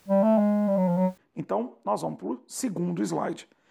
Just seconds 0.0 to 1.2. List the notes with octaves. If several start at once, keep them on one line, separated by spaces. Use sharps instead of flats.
G3
A3
G#3
G3
F#3
F3
F#3